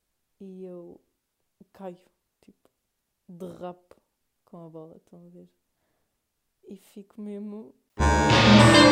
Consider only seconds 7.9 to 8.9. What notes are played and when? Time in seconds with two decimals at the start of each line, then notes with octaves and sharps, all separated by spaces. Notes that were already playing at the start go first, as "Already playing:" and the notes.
8.00 D2 G#2
8.30 A#2 C#5
8.47 E2 G#3
8.59 E3 D4
8.75 C5